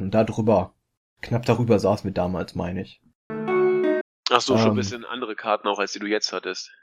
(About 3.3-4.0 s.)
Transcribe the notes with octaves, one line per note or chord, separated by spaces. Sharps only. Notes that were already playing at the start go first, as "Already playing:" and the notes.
Already playing: D#3 A3
F#4
D#4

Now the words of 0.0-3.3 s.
Und da drüber, knapp darüber saßen wir damals, meine ich.